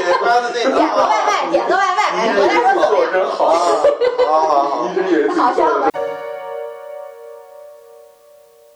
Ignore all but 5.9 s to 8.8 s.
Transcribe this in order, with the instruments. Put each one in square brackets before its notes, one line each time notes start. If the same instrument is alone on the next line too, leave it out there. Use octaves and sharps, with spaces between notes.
[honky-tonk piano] A#4 C#5 D5 F#5 A#5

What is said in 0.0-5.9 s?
他的那个。点个外卖，点个外卖，哎，我再说怎么样？做真好，好好好一，直以为自己好笑吗？